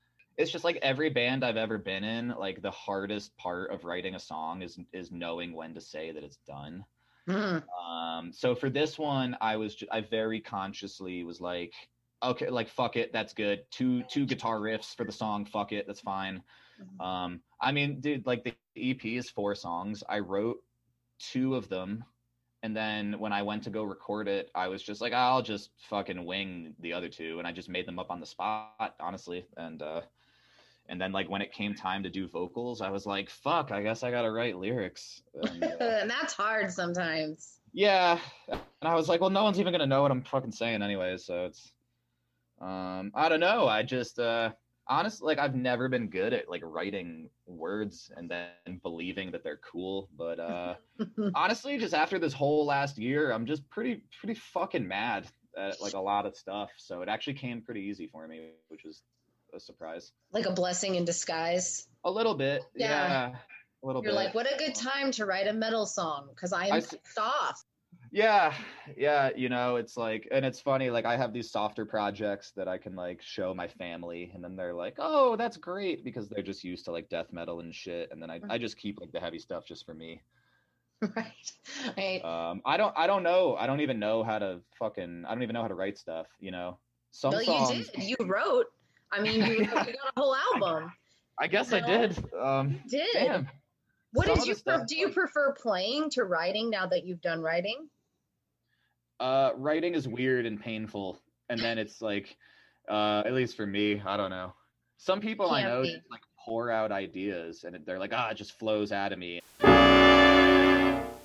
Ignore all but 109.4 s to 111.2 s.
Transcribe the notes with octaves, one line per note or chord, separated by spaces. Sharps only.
B1 F#2 G#4 D5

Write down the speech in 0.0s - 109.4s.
it's just like every band I've ever been in, like the hardest part of writing a song is is knowing when to say that it's done. Mm-hmm. Um, so for this one, I was I very consciously was like, okay, like fuck it, that's good. Two two guitar riffs for the song, fuck it, that's fine. Mm-hmm. Um, I mean, dude, like the EP is four songs. I wrote two of them and then when I went to go record it, I was just like, I'll just fucking wing the other two, and I just made them up on the spot, honestly. And uh, and then like when it came time to do vocals, I was like, fuck, I guess I gotta write lyrics. And, uh, and that's hard sometimes. Yeah, and I was like, well, no one's even gonna know what I'm fucking saying anyways, so it's um, I don't know. I just uh, honestly like I've never been good at like writing words and then believing that they're cool. But uh honestly, just after this whole last year, I'm just pretty pretty fucking mad at like a lot of stuff. So it actually came pretty easy for me, which was a surprise. Like a blessing in disguise. A little bit. Yeah. yeah a little You're bit. like, what a good time to write a metal song because I am I, pissed off yeah yeah you know it's like and it's funny like i have these softer projects that i can like show my family and then they're like oh that's great because they're just used to like death metal and shit and then i, I just keep like the heavy stuff just for me right right um i don't i don't know i don't even know how to fucking i don't even know how to write stuff you know Some well, songs, you did. You wrote. I mean, you, you got a whole album. I guess I did. Um, did. damn. What Some did you stuff, do? You prefer playing to writing now that you've done writing? Uh, writing is weird and painful, and then it's like, uh, at least for me, I don't know. Some people I Can't know be. just like pour out ideas, and they're like, ah, it just flows out of me,